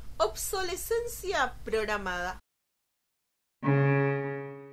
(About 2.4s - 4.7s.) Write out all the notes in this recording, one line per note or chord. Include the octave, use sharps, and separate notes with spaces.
C#3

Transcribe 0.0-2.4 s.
obsolescencia programada.